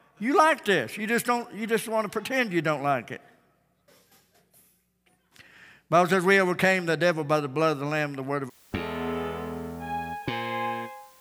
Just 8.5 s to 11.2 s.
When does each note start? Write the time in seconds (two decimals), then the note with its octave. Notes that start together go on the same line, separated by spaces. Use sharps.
8.74 E2 G#3 B3 A4
9.83 G#5
10.28 A#2 C5 G#5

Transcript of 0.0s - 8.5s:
You like this. You just don't, you just want to pretend you don't like it. Bible says we overcame the devil by the blood of the Lamb, the word of